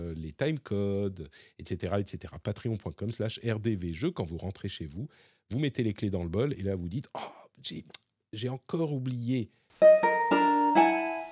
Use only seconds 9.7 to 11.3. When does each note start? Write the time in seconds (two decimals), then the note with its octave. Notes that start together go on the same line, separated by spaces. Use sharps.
9.82 D#5
10.03 A#4
10.31 D4 A#4 A#5
10.75 E4 F#5 G#5 A5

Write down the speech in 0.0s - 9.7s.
les timecodes, etc. etc. Patreon.com slash rdvjeux, quand vous rentrez chez vous, vous mettez les clés dans le bol et là vous dites «Oh, j'ai j'ai encore oublié